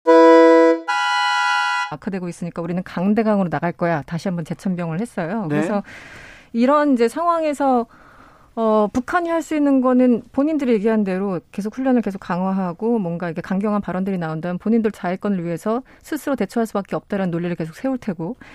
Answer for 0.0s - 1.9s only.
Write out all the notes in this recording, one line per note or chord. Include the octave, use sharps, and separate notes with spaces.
E4 B4
G#5 B5 F6 F#6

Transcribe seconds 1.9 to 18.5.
악화되고 있으니까 우리는 강대강으로 나갈 거야. 다시 한번 재천병을 했어요. 네. 그래서 이런 이제 상황에서 어, 북한이 할 수 있는 거는 본인들이 얘기한 대로 계속 훈련을 계속 강화하고 뭔가 이게 강경한 발언들이 나온다면 본인들 자위권을 위해서 스스로 대처할 수밖에 없다라는 논리를 계속 세울 테고